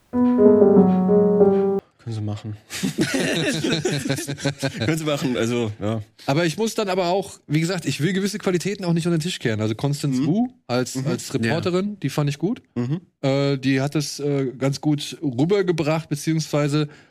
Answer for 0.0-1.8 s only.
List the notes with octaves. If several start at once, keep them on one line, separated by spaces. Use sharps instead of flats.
B3
G#3
A3
G3
F#3
G#3
G3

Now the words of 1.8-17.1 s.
Können sie machen. Können sie machen, also, ja. Aber ich muss dann aber auch, wie gesagt, ich will gewisse Qualitäten auch nicht unter den Tisch kehren. Also Constance Mhm. Wu als, Mhm. als Reporterin, die fand ich gut. Mhm. Äh, die hat es äh, ganz gut rübergebracht, beziehungsweise